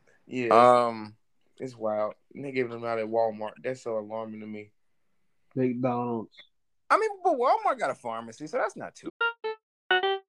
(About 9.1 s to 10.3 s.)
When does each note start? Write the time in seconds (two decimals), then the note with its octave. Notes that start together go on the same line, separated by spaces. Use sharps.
9.21 A#4
9.44 A4
9.90 F#4
10.03 G4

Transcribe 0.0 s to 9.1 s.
Yeah, Um, it's wild. And they giving them out at Walmart. That's so alarming to me. McDonald's. I mean, but Walmart got a pharmacy, so that's not too.